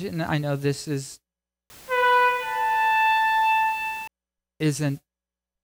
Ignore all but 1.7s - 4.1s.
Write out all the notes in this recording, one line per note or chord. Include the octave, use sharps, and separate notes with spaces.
B4
A5